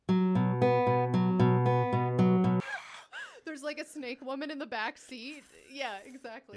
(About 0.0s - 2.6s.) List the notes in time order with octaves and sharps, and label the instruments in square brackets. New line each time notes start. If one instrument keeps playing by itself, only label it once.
[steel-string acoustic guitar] F#3
B2
B3
B2
F#3
B2
B3
B2
F#3
B2